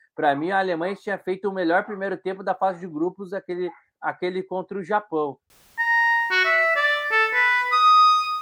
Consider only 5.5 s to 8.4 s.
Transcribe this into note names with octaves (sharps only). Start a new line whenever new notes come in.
A#5
F#4
E5
D5
A4
B4
D#6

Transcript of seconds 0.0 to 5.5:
Para mim, a Alemanha tinha feito o melhor primeiro tempo da fase de grupos, aquele, aquele contra o Japão.